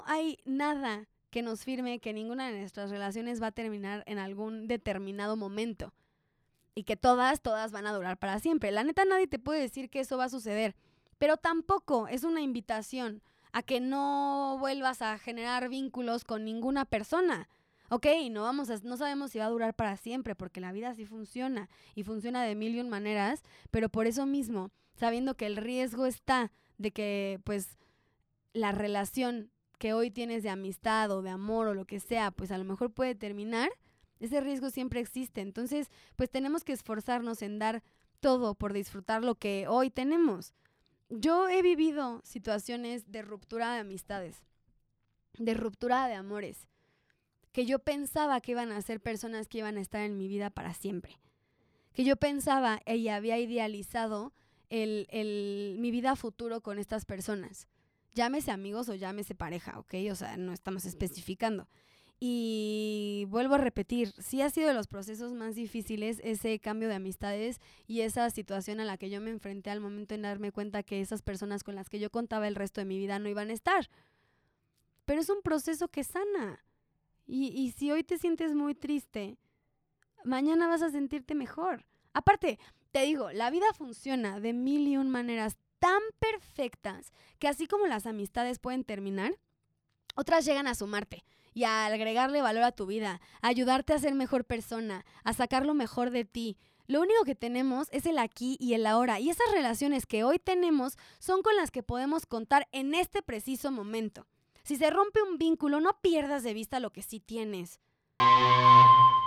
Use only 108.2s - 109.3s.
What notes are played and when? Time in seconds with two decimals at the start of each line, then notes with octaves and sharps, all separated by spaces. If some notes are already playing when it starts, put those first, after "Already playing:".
Already playing: B2 C6
108.62 C6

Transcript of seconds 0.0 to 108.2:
hay nada que nos firme que ninguna de nuestras relaciones va a terminar en algún determinado momento y que todas, todas van a durar para siempre. La neta nadie te puede decir que eso va a suceder, pero tampoco es una invitación a que no vuelvas a generar vínculos con ninguna persona. Ok, no vamos a, no sabemos si va a durar para siempre, porque la vida sí funciona y funciona de mil y un maneras, pero por eso mismo sabiendo que el riesgo está de que pues la relación que hoy tienes de amistad o de amor o lo que sea, pues a lo mejor puede terminar, ese riesgo siempre existe. Entonces, pues tenemos que esforzarnos en dar todo por disfrutar lo que hoy tenemos. Yo he vivido situaciones de ruptura de amistades, de ruptura de amores, que yo pensaba que iban a ser personas que iban a estar en mi vida para siempre, que yo pensaba y había idealizado el, el, mi vida futuro con estas personas. Llámese amigos o llámese pareja, ¿ok? O sea, no estamos especificando. Y vuelvo a repetir, sí ha sido de los procesos más difíciles ese cambio de amistades y esa situación a la que yo me enfrenté al momento de darme cuenta que esas personas con las que yo contaba el resto de mi vida no iban a estar. Pero es un proceso que sana. Y, y si hoy te sientes muy triste, mañana vas a sentirte mejor. Aparte, te digo, la vida funciona de mil y un maneras tan perfectas que así como las amistades pueden terminar, otras llegan a sumarte y a agregarle valor a tu vida, a ayudarte a ser mejor persona, a sacar lo mejor de ti. Lo único que tenemos es el aquí y el ahora, y esas relaciones que hoy tenemos son con las que podemos contar en este preciso momento. Si se rompe un vínculo, no pierdas de vista lo que sí tienes.